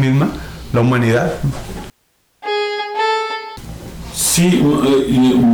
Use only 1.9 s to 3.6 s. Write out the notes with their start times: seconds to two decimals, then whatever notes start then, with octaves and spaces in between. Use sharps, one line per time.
2.44 G#4
2.96 A4